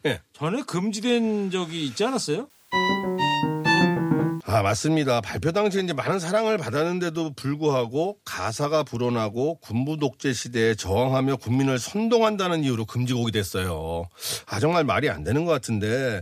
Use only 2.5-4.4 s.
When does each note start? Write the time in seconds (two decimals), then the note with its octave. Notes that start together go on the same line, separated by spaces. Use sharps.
2.72 F#3 B5
2.89 G3
3.03 F#3
3.19 D3 A#5
3.43 D#3
3.65 E3 A5
3.74 F#3
3.81 F3
3.96 E3
4.11 D#3
4.19 E3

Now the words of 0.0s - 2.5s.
예. 전에 금지된 적이 있지 않았어요?